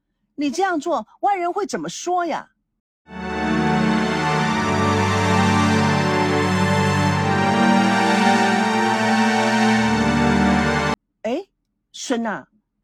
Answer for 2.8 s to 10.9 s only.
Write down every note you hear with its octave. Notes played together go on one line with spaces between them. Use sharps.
D#2 D#3 F#3 A3 F#5 A5
A5 C6
A#5 D6
G2 D3 F#3 A3
A5 C6
G5 A#5
G2 D3 F#3 A5 C6
A5 C6
A2 G3 A#3 G5 A#5
F#5 A5
A#2 A3 G5 A#5
F#5 A5
G5 A#5
A5 C6
D#2 D3 G3 A#3 F#5 A5
A5 C6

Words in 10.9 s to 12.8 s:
哎，孙呐，